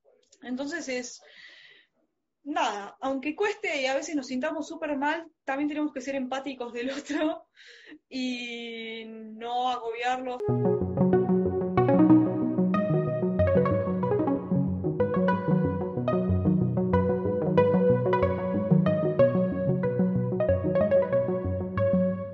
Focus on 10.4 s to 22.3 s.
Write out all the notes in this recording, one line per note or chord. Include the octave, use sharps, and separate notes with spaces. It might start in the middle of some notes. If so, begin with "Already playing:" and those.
Already playing: G#4
B2
F#3
F#2
C#3 F#3
B2 F#4
F#3
F#2
F#3
B2 F#4
C#4
F#3
D#4
B2 D#4
F#3
B2
F#3
G#2 D#5
D#3 F#3
B2
F#3
F#2 D#5
C#5
C#3 F#3 B4
C#5
G#2
F#3
B2 B4
G#4
F#3 D#4
C#4
F#2
C#3 F#3
F#2
D#3 F#3
G#2 B4
F#3 C#5
G#2 B4
D#3 F#3
F#2
F#3
B2
D#5
F#3
F#2
D#3 F#3
B2
F#3
F#2 B4
F#3
G#2
D#3 F#3
G#2 B4
F#3
B2
F#3
B4
F#2 C#5
F#3
G#2
D#3 F#3
G#2 D#5
D#3 F#3
B2 C#5
F#3
F#2
C#3 F#3
B2 B4
F#3
B2
F#3
D#5
F#2 C#5
D#3 F#3
C#5
G#2 D#5
C#5
F#3
B4
B2 C#5
F#3
F#2
F#3
G#2 C#5
F#3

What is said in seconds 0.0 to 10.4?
Entonces es, nada, aunque cueste y a veces nos sintamos súper mal, también tenemos que ser empáticos del otro y no agobiarlo